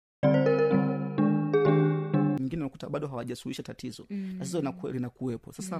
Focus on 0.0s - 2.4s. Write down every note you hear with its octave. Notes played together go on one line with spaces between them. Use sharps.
D3 G3 C4 D5
C5
A#4
A#4
D3 G3 C4
D#3 G#3 D4
G#4
D#3 G#3 D4 G4
D3 G3 D4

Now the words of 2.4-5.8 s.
mwingine unakuta bado hawajasuluhisha tatizo mm. tatizo linaku- linakuwepo sasa